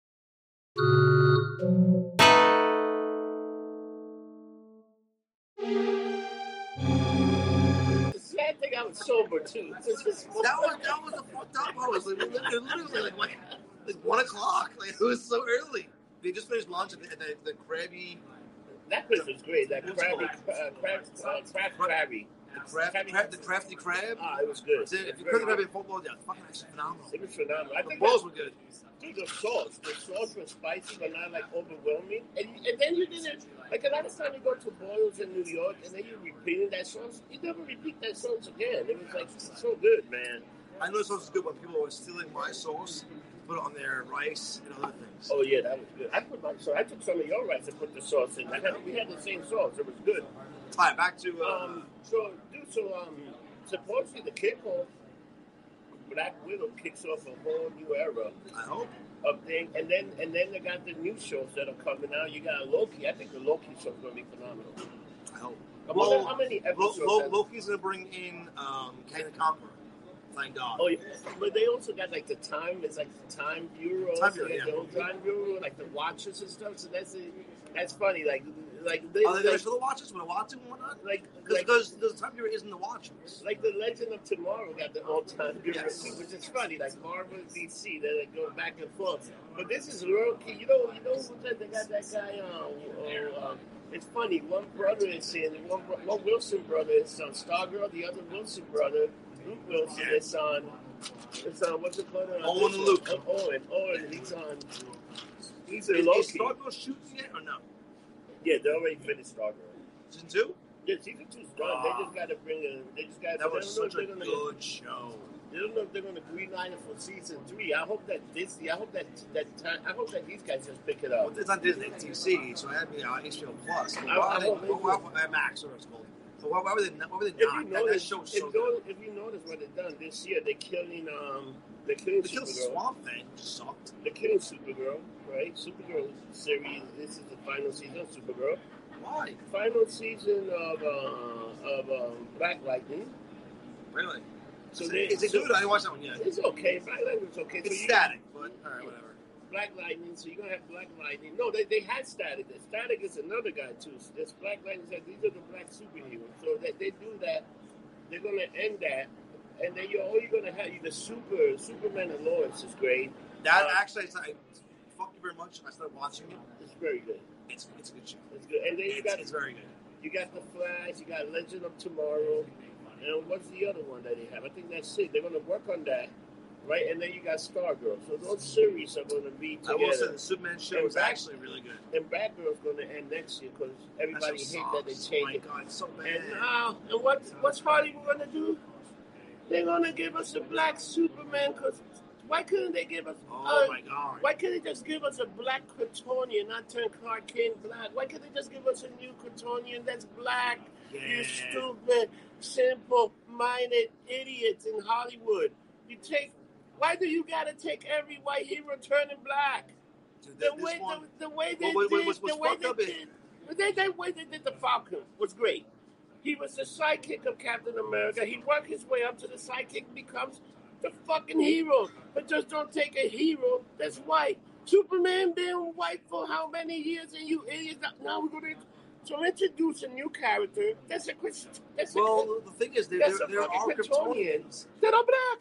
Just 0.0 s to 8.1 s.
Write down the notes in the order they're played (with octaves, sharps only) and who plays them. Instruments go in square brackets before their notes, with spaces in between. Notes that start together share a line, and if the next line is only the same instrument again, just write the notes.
[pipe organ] A#2 C#3 F#4 D#6 F6 F#6
B2 F3 F#3
[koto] A3 D#4 A4 B4 F#5
[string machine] A#3 G4 G#4
G5
F#2 C3 G#5 D6 G#6